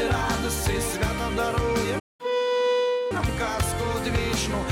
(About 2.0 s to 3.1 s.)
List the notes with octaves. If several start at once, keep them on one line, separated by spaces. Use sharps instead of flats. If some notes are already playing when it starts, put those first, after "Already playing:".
B4